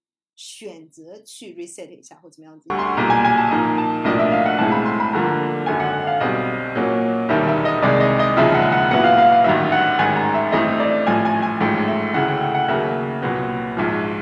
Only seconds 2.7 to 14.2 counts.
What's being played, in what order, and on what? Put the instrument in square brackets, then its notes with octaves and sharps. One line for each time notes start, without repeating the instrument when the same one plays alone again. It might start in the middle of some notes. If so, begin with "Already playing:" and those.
Already playing: [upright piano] D2 D3 G3 C#6
C6
B1 A#2 G3 A#5
G#5
G#5
A5
A#2 F3 A#3 D#4 A#5
A5
B1 A2 F3 A#3 D4 D#5
E5
F5
F#5
B1 A2 E3 G#3 C4 A5
B5
C6
B5
G2 D3 F3 A#3 A#5
G#1 F#2 D3 G#5
F#5
F5
B1 B2 G3 C4 D#5
A#2 F#3 A#3 C#4
E1 D#2 D#3 G3 A#3 E5
E5
D#5
C2 C3 D#3 G#3 D5
D#5
D#5
E1 D#2 C#3 F3 G#3 E5
F#5
F#5
A#2 F#3 B3 E4 F#5
F5
F5
F5
A1 G2 D#3 F#3 E5
F#5
A1 G#2 D#3 G#5
A#5
E5
A1 G2 E3 A3 C4 D#5
D5
A1 A2 F3 G#5
G#5
G#5
A1 G#2 F3 A3 G5
E5
D2 C#3 E3 A3 F#5
G5
G5
F#5
D#2 C#3 F#3 A#3 E5
C2 A#2 F#3 B3
A#1 G#2 F3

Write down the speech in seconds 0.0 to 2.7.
选择去 reset 一下或怎么样子。